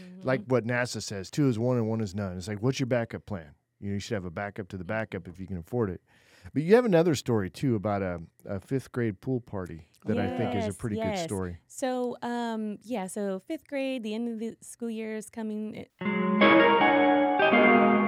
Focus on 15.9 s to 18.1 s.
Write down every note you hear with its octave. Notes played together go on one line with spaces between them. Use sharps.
F#3 G#3
E4 G#4 A#4 C#5 D#5
A#4
D4 C#5 F#5 G#5
G4 D#5
G#3 B3 F#4 G#4 A#4 F5